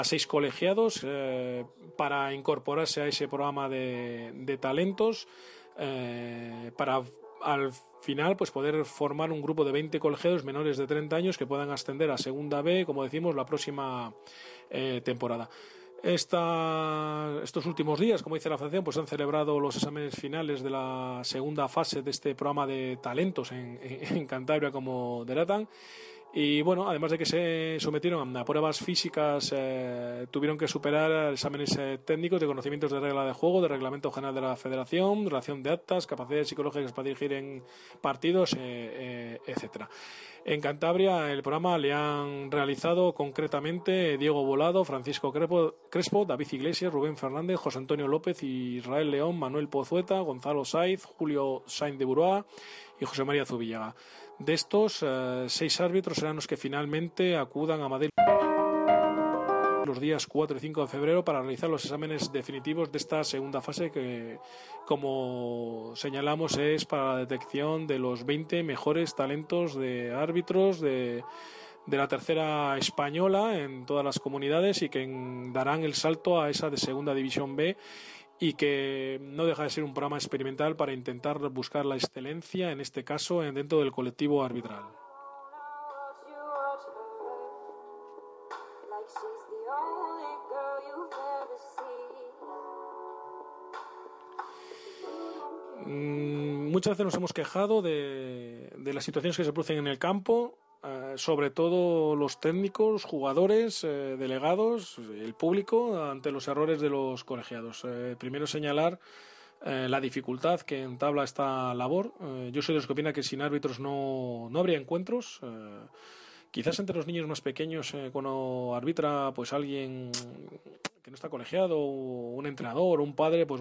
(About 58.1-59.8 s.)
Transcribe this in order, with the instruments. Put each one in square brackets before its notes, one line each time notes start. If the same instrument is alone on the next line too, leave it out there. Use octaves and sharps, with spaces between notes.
[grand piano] F5
[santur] G3 [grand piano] D#5
[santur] D#4
G3
D#4
[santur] D#4 [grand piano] F5
[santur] D#4
D#4
C5
G4
G4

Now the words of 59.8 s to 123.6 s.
los días 4 y 5 de febrero para realizar los exámenes definitivos de esta segunda fase que, como señalamos, es para la detección de los 20 mejores talentos de árbitros de, de la tercera española en todas las comunidades y que darán el salto a esa de segunda división B y que no deja de ser un programa experimental para intentar buscar la excelencia, en este caso, en- dentro del colectivo arbitral. Muchas veces nos hemos quejado de, de las situaciones que se producen en el campo, eh, sobre todo los técnicos, jugadores, eh, delegados, el público, ante los errores de los colegiados. Eh, primero señalar la dificultad que entabla esta labor. Yo soy de los que opina que sin árbitros no, no habría encuentros. Quizás entre los niños más pequeños, eh, cuando arbitra pues alguien que no está colegiado, un entrenador, un padre, pues